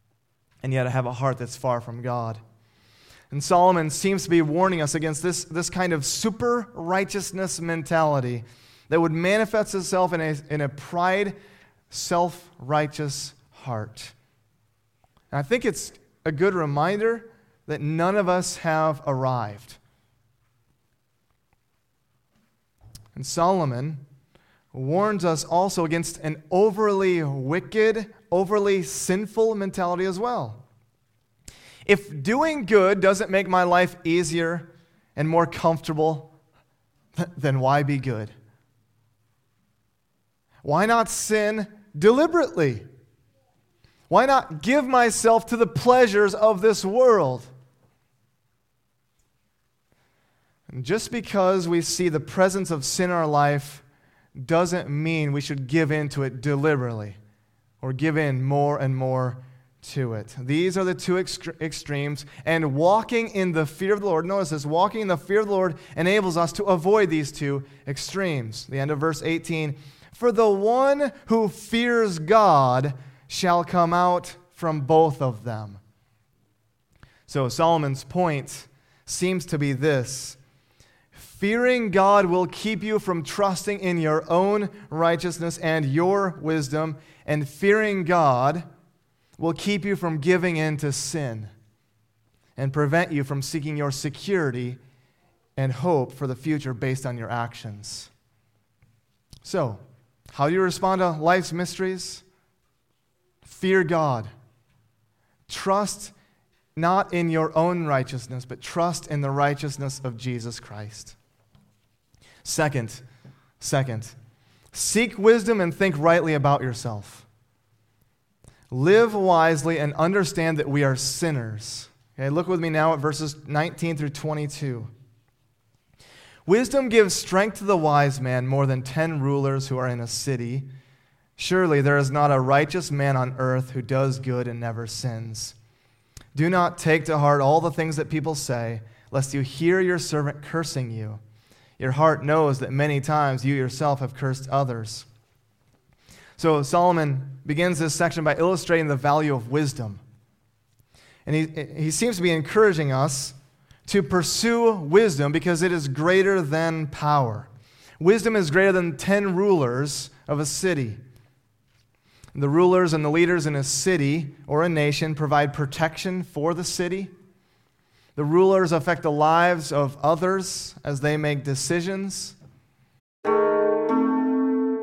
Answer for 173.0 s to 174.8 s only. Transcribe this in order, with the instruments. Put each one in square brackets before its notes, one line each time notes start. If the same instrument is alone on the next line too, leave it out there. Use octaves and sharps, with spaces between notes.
[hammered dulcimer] D#3 A3 [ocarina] G#4
[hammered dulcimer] A3 [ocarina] C4